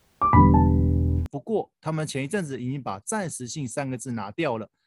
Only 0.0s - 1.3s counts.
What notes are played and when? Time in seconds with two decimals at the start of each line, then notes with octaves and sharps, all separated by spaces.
0.22 D6
0.33 E1 E2 D3 G3 B3 B5
0.54 A5